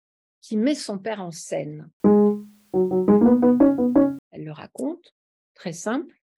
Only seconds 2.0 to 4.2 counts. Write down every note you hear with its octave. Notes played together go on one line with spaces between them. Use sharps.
G#3
F#3
F#3
G#3
A#3
B3
B3
C#4
B3
C#4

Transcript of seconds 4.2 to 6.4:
Elle le raconte, très simple